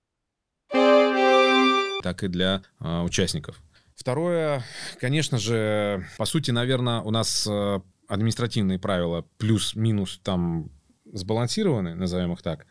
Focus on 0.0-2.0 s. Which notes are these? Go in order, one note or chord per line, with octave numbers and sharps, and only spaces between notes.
C4 G#4 C5 D5
G4 D6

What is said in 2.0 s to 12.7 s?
так и для э, участников. Второе, конечно же, по сути, наверное, у нас э, административные правила плюс-минус там сбалансированы, назовем их так,